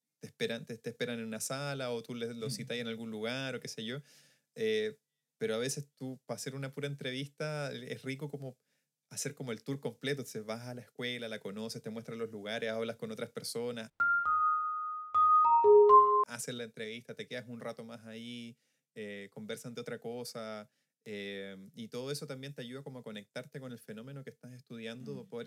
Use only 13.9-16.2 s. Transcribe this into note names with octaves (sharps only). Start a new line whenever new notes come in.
F6
D#6
D#6
A#5
G#4
C6